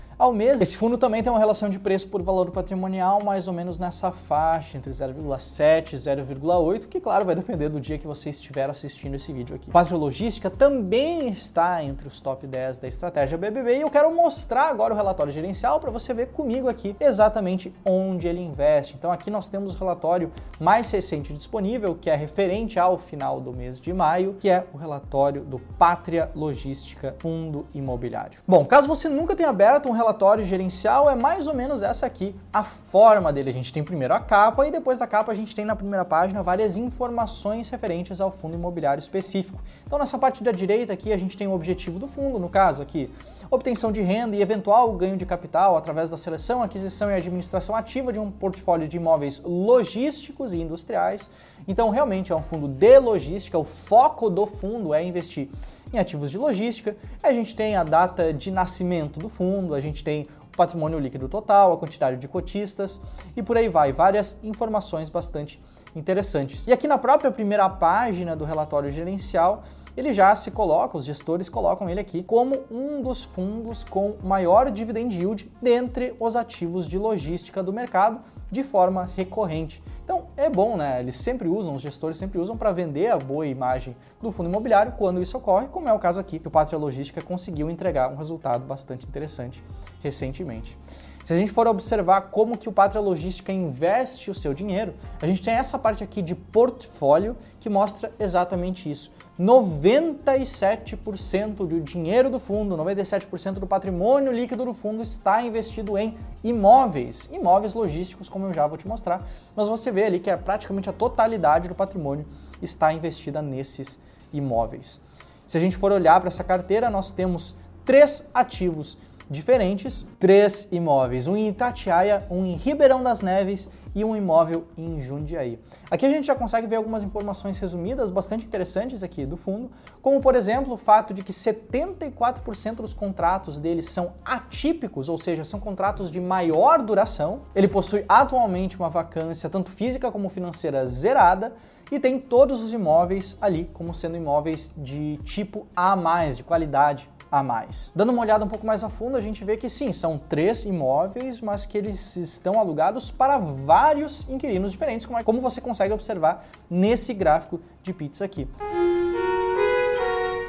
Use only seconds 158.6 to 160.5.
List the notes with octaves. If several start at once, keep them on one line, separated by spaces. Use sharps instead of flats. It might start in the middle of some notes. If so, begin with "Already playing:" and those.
Already playing: G#4
F4
F#4 A#4
G#4 B4
F#4 A#4